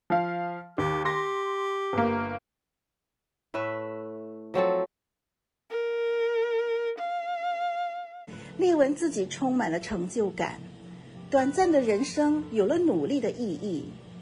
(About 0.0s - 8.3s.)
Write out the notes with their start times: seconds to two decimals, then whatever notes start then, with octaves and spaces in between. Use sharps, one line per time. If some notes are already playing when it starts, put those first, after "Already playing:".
0.10 F3 F5
0.78 D#2 G4
1.05 G4 C6 A#6
1.93 G1 A#3
3.54 A2 A3 B4 E5
4.54 F3 F#3 C4 A4
5.70 A#4
6.99 F5